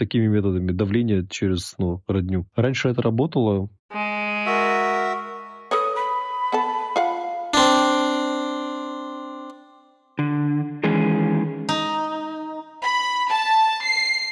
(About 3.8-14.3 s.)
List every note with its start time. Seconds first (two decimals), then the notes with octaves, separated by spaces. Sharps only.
3.93 G#3
4.46 F#4 A#4 E5
5.71 A4 B4 C#5 D#6
5.95 B5
6.52 B3 A4 A5
6.96 F4 F5 F#5
7.54 C4 D4
10.19 D3
10.84 D#3 E3 G#3 C#4 G#4
11.69 D#4
12.83 B5
13.30 A5
13.84 C7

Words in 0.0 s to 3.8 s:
такими методами давления через ну, родню. Раньше это работало,